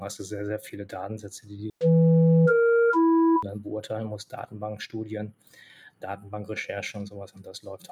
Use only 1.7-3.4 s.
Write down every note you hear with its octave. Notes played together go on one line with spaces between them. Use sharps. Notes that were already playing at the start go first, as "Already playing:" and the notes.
E3
A#4
E4